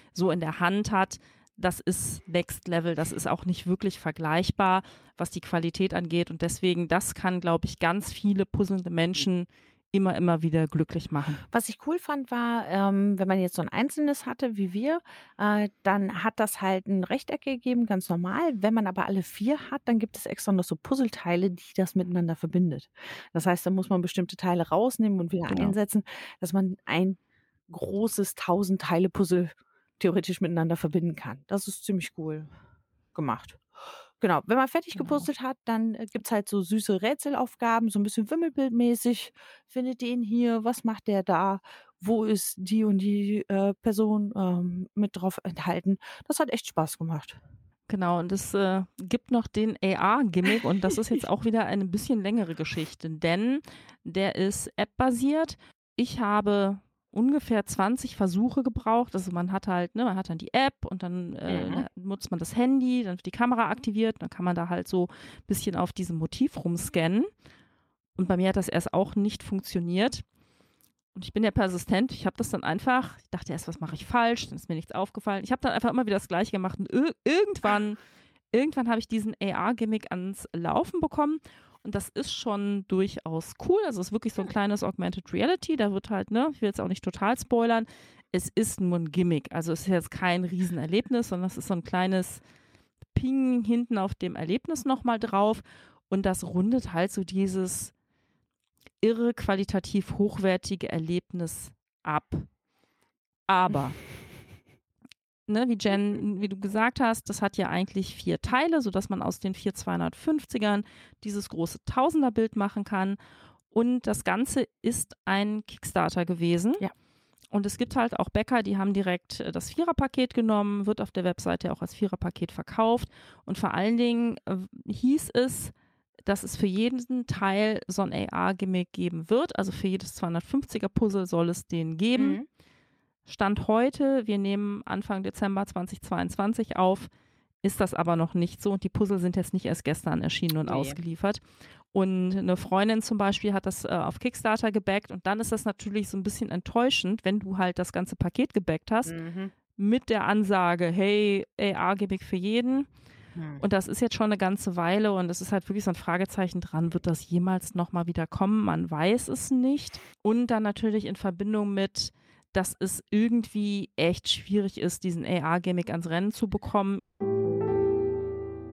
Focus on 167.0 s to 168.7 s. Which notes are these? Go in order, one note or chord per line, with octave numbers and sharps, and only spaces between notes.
A2 G4
E3
A4
E2 G4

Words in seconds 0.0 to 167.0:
so in der Hand hat, das ist Next Level, das ist auch nicht wirklich vergleichbar, was die Qualität angeht. Und deswegen, das kann, glaube ich, ganz viele puzzelnde Menschen immer, immer wieder glücklich machen. Was ich cool fand, war, ähm, wenn man jetzt so ein einzelnes hatte wie wir, äh, dann hat das halt ein Rechteck gegeben, ganz normal. Wenn man aber alle vier hat, dann gibt es extra noch so Puzzleteile, die das miteinander verbindet. Das heißt, da muss man bestimmte Teile rausnehmen und wieder genau. einsetzen, dass man ein großes tausend Teile Puzzle theoretisch miteinander verbinden kann. Das ist ziemlich cool gemacht. Genau, wenn man fertig genau. gepostet hat, dann äh, gibt's halt so süße Rätselaufgaben, so ein bisschen Wimmelbildmäßig. Findet den hier, was macht der da? Wo ist die und die äh, Person ähm, mit drauf enthalten? Das hat echt Spaß gemacht. Genau, und es äh, gibt noch den AR-Gimmick und das ist jetzt auch wieder eine bisschen längere Geschichte, denn der ist App-basiert. Ich habe ungefähr 20 Versuche gebraucht. Also man hat halt, ne, man hat dann die App und dann äh, mhm. nutzt man das Handy, dann wird die Kamera aktiviert, dann kann man da halt so ein bisschen auf diesem Motiv rumscannen. Und bei mir hat das erst auch nicht funktioniert. Und ich bin ja persistent. Ich habe das dann einfach, ich dachte erst, was mache ich falsch? Dann ist mir nichts aufgefallen. Ich habe dann einfach immer wieder das Gleiche gemacht. Und irgendwann, irgendwann habe ich diesen AR-Gimmick ans Laufen bekommen und das ist schon durchaus cool. Also es ist wirklich so ein kleines Augmented Reality. Da wird halt, ne, ich will jetzt auch nicht total spoilern. Es ist nur ein Gimmick. Also es ist jetzt kein Riesenerlebnis, sondern es ist so ein kleines Ping hinten auf dem Erlebnis nochmal drauf. Und das rundet halt so dieses irre qualitativ hochwertige Erlebnis ab. Aber ne, wie Jen, wie du gesagt hast, das hat ja eigentlich vier Teile, sodass man aus den vier 250ern dieses große Tausenderbild machen kann. Und das Ganze ist ein Kickstarter gewesen. Ja. Und es gibt halt auch Bäcker, die haben direkt äh, das Viererpaket genommen, wird auf der Webseite auch als Viererpaket verkauft. Und vor allen Dingen äh, hieß es, dass es für jeden Teil so ein AR-Gimmick geben wird. Also für jedes 250er Puzzle soll es den geben. Mhm. Stand heute, wir nehmen Anfang Dezember 2022 auf, ist das aber noch nicht so und die Puzzle sind jetzt nicht erst gestern erschienen und nee. ausgeliefert. Und eine Freundin zum Beispiel hat das äh, auf Kickstarter gebackt und dann ist das natürlich so ein bisschen enttäuschend, wenn du halt das ganze Paket gebackt hast mhm. mit der Ansage, hey, AR-Gimmick für jeden. Mhm. Und das ist jetzt schon eine ganze Weile und es ist halt wirklich so ein Fragezeichen dran, wird das jemals nochmal wieder kommen? Man weiß es nicht. Und dann natürlich in Verbindung mit, dass es irgendwie echt schwierig ist, diesen AR-Gimmick ans Rennen zu bekommen.